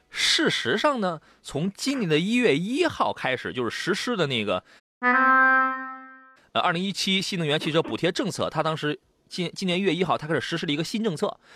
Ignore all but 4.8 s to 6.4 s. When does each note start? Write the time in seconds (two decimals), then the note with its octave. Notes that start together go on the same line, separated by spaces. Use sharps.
5.03 B3
5.13 C4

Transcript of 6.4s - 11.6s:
呃二零一七新能源汽车补贴政策，它当时今今年一月一号，它开始实施了一个新政策，